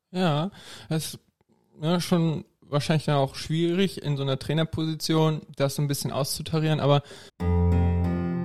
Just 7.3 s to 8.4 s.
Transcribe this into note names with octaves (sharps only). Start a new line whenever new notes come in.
F2
C3
F3